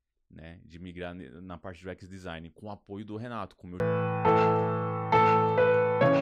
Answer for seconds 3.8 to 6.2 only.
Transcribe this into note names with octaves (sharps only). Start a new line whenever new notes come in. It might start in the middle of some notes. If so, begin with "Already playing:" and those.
Already playing: A2 E3 B4
A2 E3 A4
A2 E3 A4
B4
C#3 E3 C#5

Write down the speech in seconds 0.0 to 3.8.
né? De migrar na parte de UX design, com o apoio do Renato, com o meu